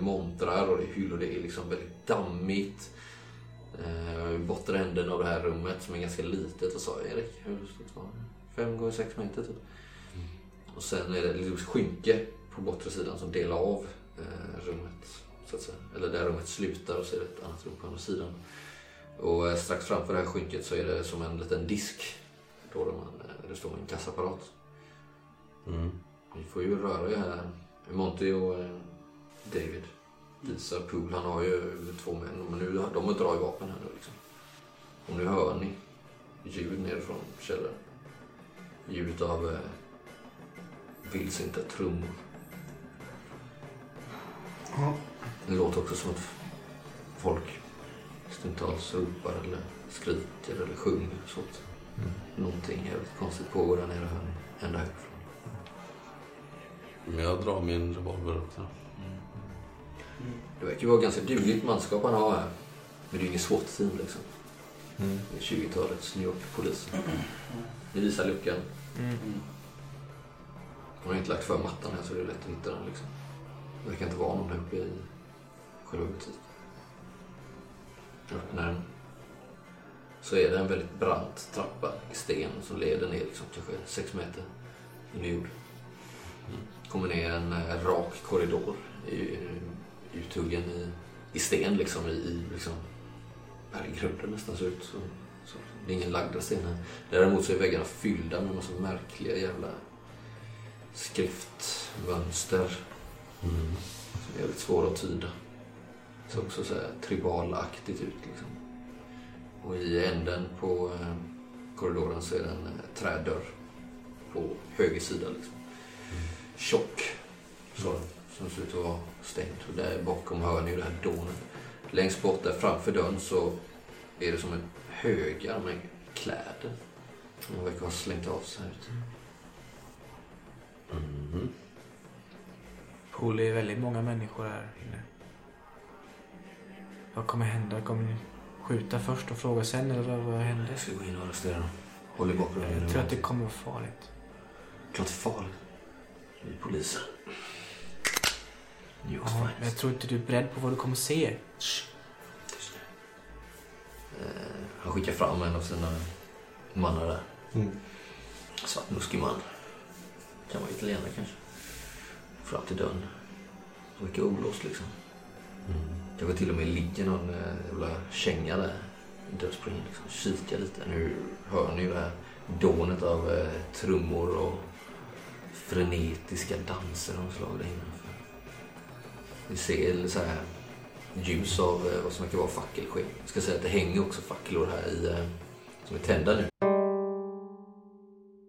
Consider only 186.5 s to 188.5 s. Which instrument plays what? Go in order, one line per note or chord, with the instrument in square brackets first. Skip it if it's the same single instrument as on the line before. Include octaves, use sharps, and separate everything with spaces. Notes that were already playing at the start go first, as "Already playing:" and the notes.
[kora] G3 G#3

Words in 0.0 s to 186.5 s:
montrar och det är hyllor. Det är liksom väldigt dammigt. Eh, bortre änden av det här rummet som är ganska litet. Vad sa Erik? Hur stort var det? Fem gånger sex meter typ. Och sen är det liksom skynke på bortre sidan som delar av eh, rummet. Så att säga. Eller där rummet slutar och så är det ett annat rum på andra sidan. Och eh, strax framför det här skynket så är det som en liten disk. Då där man, eh, det står en kassaapparat. Mm. Vi får ju röra er här. Monty och eh, David visar Pool. Han har ju två män. Men nu, de drar ju vapen här nu liksom. Och nu hör ni ljud nerifrån källaren. Ljud av eh, vildsinta trummor. Det låter också som att folk stundtals ropar eller skriker eller sjunger. Så att någonting jävligt konstigt pågår där nere här, ända härifrån. Men jag drar min revolver också. Det verkar ju vara ganska dugligt manskap han har här. Men det är ju inget SWAT-team liksom. Mm. Det är 20-talets New York-polisen. Ni visar luckan. Mm. Hon har inte lagt för mattan här så det är lätt att hitta den liksom. Det verkar inte vara någon där uppe i själva butiken. Jag öppnar den. Så är det en väldigt brant trappa i sten som leder ner liksom, kanske sex meter in i jord. Kommer ner en eh, rak korridor i, uthuggen i, i sten liksom i, i liksom berggrunden nästan ser ut. Så, så. Det är ingen lagda stenar. Däremot så är väggarna fyllda med massa märkliga jävla skriftmönster Mm. som är väldigt svåra att tyda. Det ser också så här tribalaktigt ut liksom. Och i änden på eh, korridoren så är det en eh, trädörr på höger sida liksom. Tjock så, som ser ut att vara stängd. Och där bakom hör ni ju det här dånet. Längst bort där framför dörren så är det som en högar med kläder. Man verkar ha slängt av sig här ute. Mhm. Pool är väldigt många människor här inne. Vad kommer hända? Kommer ni skjuta först och fråga sen eller vad, vad händer? Jag ska gå in och arrestera dem. Håll i bakgrunden. Jag tror att det kommer vara farligt. Klart farligt. Vi är poliser. New York's Ja, men jag tror inte du är beredd på vad du kommer se. Tyst nu. Eh, han skickar fram en av sina mannar där. Mm. Svartmuskig man. Kan vara italienare kanske. Fram till dörren. Verkar olåst liksom. Kanske till och med ligger någon eh, jävla känga där. Dörrspringen liksom. Kika lite. Nu hör ni ju det här dånet av eh, trummor och frenetiska danser av slag där innanför. Vi ser så här ljus av eh, vad som verkar vara fackelsken. Jag ska säga att det hänger också facklor här i, eh, som är tända nu.